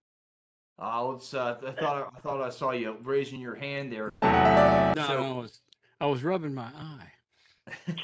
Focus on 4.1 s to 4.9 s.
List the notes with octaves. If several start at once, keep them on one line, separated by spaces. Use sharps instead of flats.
E2 C3 F#3 A3 A5
F#5
E5
D5
D5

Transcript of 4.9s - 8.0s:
No, so, I was I was rubbing my eye.